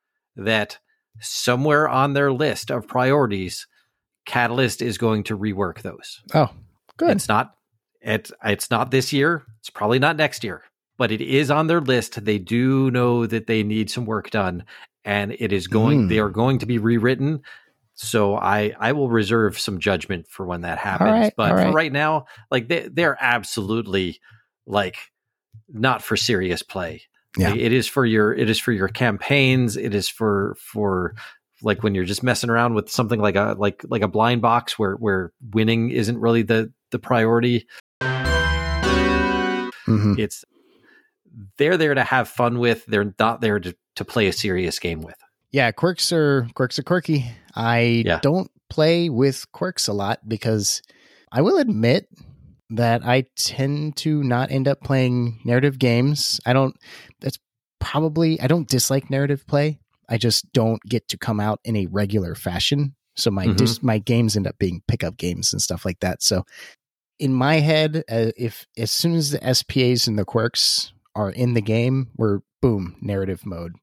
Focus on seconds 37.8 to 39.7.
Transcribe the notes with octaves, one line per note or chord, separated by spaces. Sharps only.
C3 G6
D2 E3 C6
G3 B3 C#4 F#4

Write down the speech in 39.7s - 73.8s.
Mhm. It's they're there to have fun with. They're not there to to play a serious game with. Yeah, quirks are quirks are quirky. I Yeah. don't play with quirks a lot because I will admit that I tend to not end up playing narrative games. I don't that's probably I don't dislike narrative play. I just don't get to come out in a regular fashion. So my Mhm. dis, my games end up being pickup games and stuff like that. So in my head, uh, if as soon as the SPAs and the quirks are in the game, we're boom narrative mode.